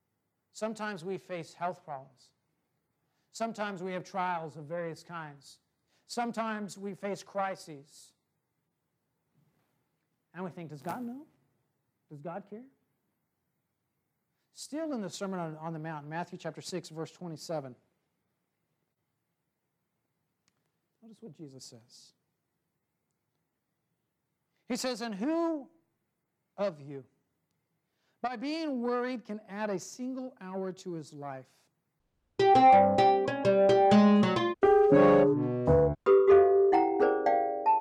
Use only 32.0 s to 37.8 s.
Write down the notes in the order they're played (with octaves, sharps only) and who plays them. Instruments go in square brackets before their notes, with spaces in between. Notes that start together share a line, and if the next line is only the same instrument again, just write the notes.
[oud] G4
C4
G2
G4
C#4
G3
G4
G#3
F#3
F4
[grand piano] G4 [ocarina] G#4
[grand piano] D3 [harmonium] F3 G3 C#5
[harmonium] B2
[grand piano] D2 [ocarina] B4
[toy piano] G4 A4 B4 B5 D#6
F#4 G4 A4 D#5 F5
E4 F#5 G5 A#5
C#4 G#4 A#4 C5 D5
D5 F5 G5
A5